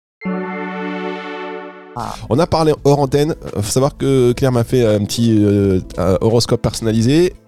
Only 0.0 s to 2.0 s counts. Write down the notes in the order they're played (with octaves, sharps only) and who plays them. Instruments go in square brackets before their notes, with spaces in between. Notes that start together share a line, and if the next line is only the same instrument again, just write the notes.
[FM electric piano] F#3 C7 [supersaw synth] D4 F#4 A4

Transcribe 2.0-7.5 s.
Ah, On a parlé hors antenne. Euh, faut savoir que Claire m'a fait un petit euh, un horoscope personnalisé.